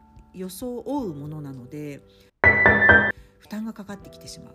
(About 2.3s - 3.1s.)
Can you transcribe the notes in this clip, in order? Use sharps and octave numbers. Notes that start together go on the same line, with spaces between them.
B6
A6
G6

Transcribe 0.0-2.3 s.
装うものなので